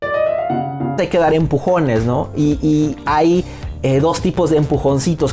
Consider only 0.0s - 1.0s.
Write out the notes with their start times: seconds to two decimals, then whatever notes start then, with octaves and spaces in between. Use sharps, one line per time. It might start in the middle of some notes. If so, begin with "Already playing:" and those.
0.02 D5
0.14 D#5
0.26 E5
0.38 F5
0.50 C#3 F#5
0.80 C#3 F5